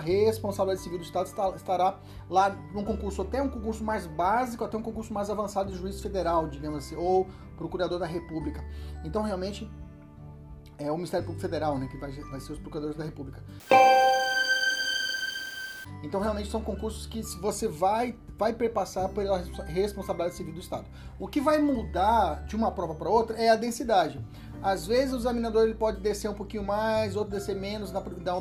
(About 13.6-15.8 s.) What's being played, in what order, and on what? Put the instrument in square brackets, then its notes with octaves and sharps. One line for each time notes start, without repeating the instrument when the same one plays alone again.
[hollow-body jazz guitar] C5 G5 [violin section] G6